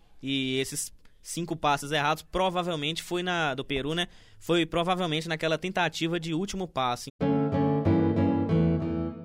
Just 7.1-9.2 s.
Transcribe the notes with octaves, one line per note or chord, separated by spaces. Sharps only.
D3 A3 C#4
D3 A3 C#4
G2 E3 A#3 C#4 E4
G2 E3 A#3 C#4 E4
E2 E3 A3
E2 E3 A3